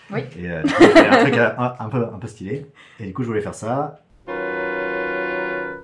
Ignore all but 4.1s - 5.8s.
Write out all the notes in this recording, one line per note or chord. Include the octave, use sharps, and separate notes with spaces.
D#3 F#3 C#4 F4 A#4 B4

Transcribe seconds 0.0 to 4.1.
Oui. Et coup, un truc un, un peu, un peu stylé. Et du coup, je voulais faire ça.